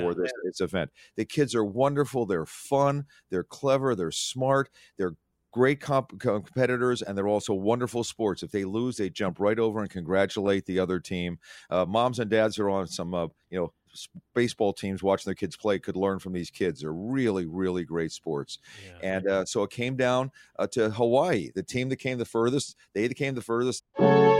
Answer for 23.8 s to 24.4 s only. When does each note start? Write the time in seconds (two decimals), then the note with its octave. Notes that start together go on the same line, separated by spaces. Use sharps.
23.99 C#3 F#3 A3 F#4 A4 C#5